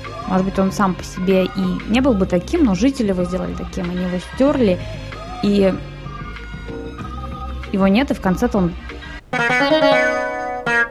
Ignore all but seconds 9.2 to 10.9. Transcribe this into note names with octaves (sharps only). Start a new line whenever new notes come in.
B3
A#3
B3
C#4
D#4
C#4
B3
A#3